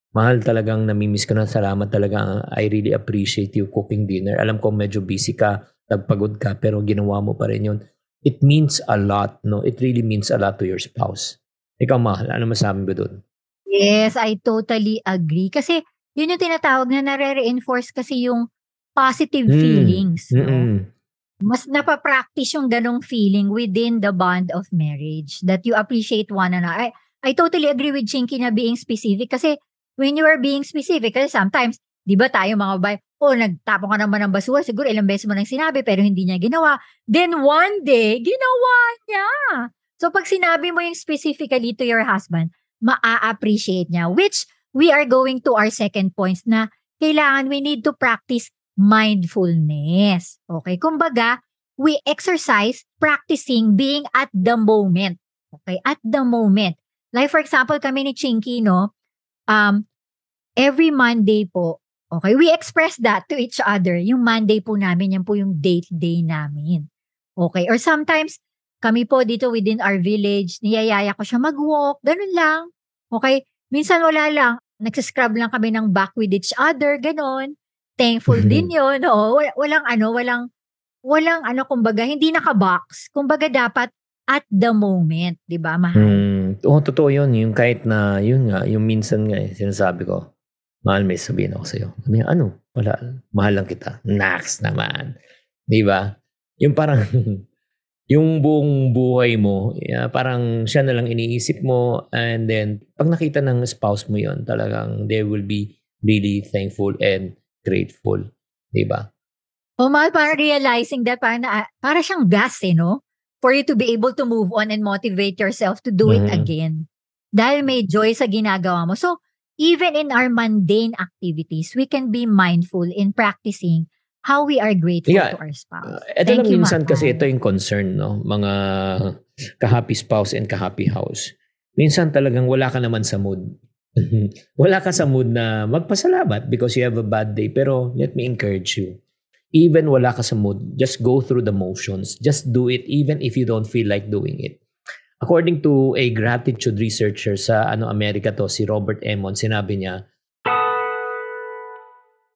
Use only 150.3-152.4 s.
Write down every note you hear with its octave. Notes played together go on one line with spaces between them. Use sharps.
A4 B4 F#5 A5 D#6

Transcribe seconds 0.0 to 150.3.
Mahal talagang namimiss ko na salamat talaga. I really appreciate you cooking dinner. Alam ko medyo busy ka, nagpagod ka, pero ginawa mo pa rin yun it means a lot, no? It really means a lot to your spouse. Ikaw, mahal, ano masabi mo doon? Yes, I totally agree. Kasi yun yung tinatawag na nare-reinforce kasi yung positive mm. feelings. No? Mas napapractice yung ganong feeling within the bond of marriage that you appreciate one another. I, I totally agree with Chinky na being specific kasi when you are being specific, kasi sometimes, di ba tayo mga bay, oh, nagtapon ka naman ng basura, siguro ilang beses mo nang sinabi pero hindi niya ginawa. Then one day, ginawa niya. So pag sinabi mo yung specifically to your husband, maa-appreciate niya. Which we are going to our second points na kailangan we need to practice mindfulness. Okay? Kumbaga, we exercise practicing being at the moment. Okay? At the moment. Like for example, kami ni Chinky, no? Um, every Monday po, Okay, we express that to each other. Yung Monday po namin, yan po yung date day namin. Okay, or sometimes, kami po dito within our village, niyayaya ko siya mag-walk, ganun lang. Okay, minsan wala lang, nagsascrub lang kami ng back with each other, ganun. Thankful mm-hmm. din yun. Oo, walang ano, walang, walang ano, kumbaga, hindi naka-box. Kumbaga dapat at the moment, di ba, mahal? Mm, oo, totoo yun. Yung kahit na, yun nga, yung minsan nga, eh, sinasabi ko, Mahal, may sabihin ako sa'yo. Sabi ano? Wala. Mahal lang kita. Nax naman. Di ba? Yung parang, yung buong buhay mo, yeah, parang siya na lang iniisip mo and then pag nakita ng spouse mo yon talagang they will be really thankful and grateful. Di ba? O oh, mahal, parang realizing that parang na, para siyang gas eh, no? For you to be able to move on and motivate yourself to do mm-hmm. it again. Dahil may joy sa ginagawa mo. So, even in our mundane activities, we can be mindful in practicing how we are grateful yeah. to our spouse. Uh, ito Thank lang you, minsan kasi ito yung concern, no? Mga ka-happy spouse and ka-happy house. Minsan talagang wala ka naman sa mood. wala ka sa mood na magpasalamat because you have a bad day. Pero let me encourage you. Even wala ka sa mood, just go through the motions. Just do it even if you don't feel like doing it. According to a gratitude researcher sa ano Amerika to, si Robert Emmon, sinabi niya